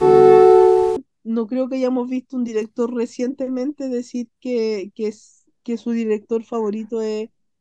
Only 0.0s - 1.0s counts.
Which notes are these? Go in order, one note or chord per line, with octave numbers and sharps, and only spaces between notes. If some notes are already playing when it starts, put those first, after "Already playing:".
Already playing: E2 D3 G3 B3 F#4 A4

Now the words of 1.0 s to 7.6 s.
no creo que hayamos visto un director recientemente decir que, que, es, que su director favorito es,